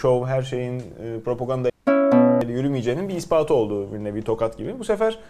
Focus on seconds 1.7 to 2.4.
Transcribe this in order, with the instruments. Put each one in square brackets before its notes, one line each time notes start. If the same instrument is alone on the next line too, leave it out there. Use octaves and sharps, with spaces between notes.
[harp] C#4 E4
B2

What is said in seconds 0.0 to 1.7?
şov, her şeyin e, propaganda